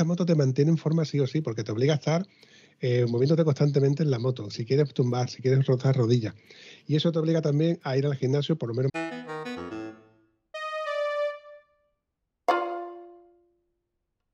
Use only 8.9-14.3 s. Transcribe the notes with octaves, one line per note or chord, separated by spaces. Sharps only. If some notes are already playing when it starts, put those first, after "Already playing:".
E3
B3
D#3
B3
F2
A2
D#5
D5
F4 D5 F5